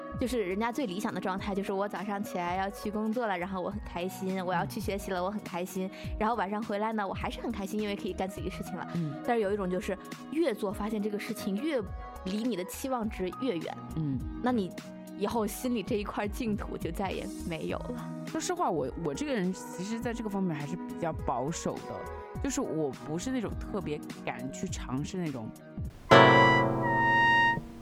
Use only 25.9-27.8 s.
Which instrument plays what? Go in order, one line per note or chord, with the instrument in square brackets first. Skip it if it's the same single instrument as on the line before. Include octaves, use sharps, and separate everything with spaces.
[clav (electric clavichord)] A2 C3 F#3 [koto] A#3 E4 D5 [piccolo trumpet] B5
[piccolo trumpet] A#5